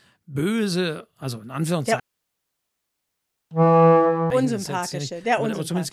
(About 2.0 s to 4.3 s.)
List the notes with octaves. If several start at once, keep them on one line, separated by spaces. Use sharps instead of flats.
E3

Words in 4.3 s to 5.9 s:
Der unsympathische, der unsympathische.